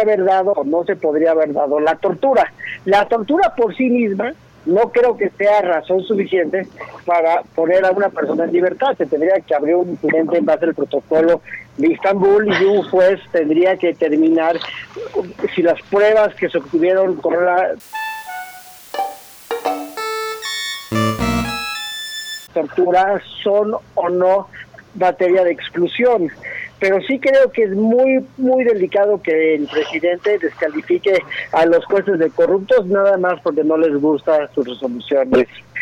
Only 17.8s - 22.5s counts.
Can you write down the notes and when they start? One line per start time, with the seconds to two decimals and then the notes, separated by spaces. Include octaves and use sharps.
17.93 A5
18.28 F#5
18.94 D5 G5
19.51 A#4
19.65 D4 E5 F#5
19.97 A4
20.42 C#6 A6 A#6
20.91 A2 D5
21.18 B1 A#3 E5
21.45 G#5 E6
21.75 A6